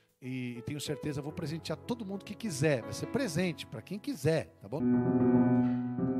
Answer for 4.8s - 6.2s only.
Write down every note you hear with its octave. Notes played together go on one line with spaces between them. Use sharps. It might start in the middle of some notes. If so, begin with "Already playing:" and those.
Already playing: B2
B2
C3
B2
B2
C3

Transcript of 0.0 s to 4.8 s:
e, tenho certeza vou presentear todo mundo que quiser. Vai ser presente para quem quiser, tá bom?